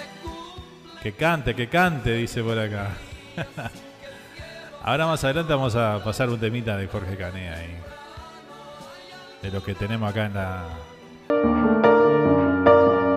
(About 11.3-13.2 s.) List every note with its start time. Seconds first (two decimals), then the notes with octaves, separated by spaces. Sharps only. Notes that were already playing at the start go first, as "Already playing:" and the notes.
Already playing: D4 A#4 D5
11.43 D#2
11.64 A3
11.84 D4 A#4 D5
12.05 D3
12.25 F#2
12.46 F#2
12.66 F#2 A#4 D5
12.86 F#2